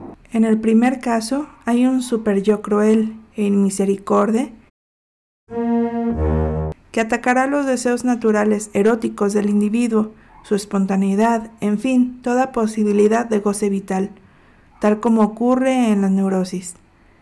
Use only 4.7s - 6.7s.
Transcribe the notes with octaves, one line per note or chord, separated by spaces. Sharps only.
A#3
D#2